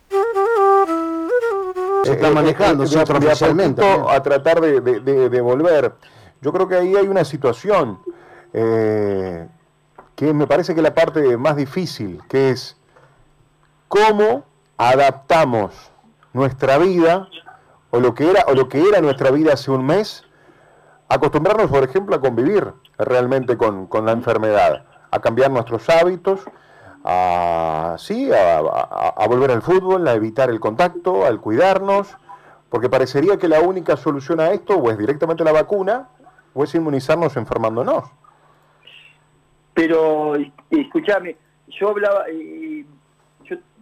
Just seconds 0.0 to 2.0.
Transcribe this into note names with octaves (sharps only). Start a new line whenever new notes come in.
G4
A#4
G4
A#4
G4
E4
B4
A#4
G4
F#4
F#4
G4